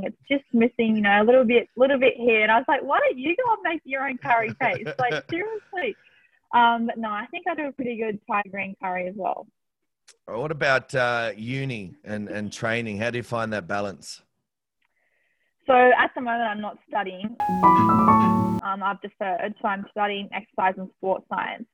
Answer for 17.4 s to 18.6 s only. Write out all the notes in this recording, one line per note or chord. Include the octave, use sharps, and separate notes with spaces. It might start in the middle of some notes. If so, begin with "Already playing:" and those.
Already playing: G#5
F#3
E3 B5 D6
A2
A2 E6
D6
A2 A5 C#6
F#3
A2